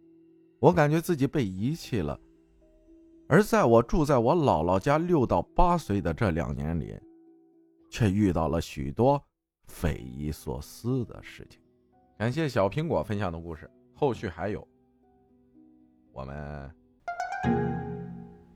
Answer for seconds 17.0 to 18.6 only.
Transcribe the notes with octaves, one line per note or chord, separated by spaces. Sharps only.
F5
F#5
G5
E2 C3 F3 A#3 G#4 G#5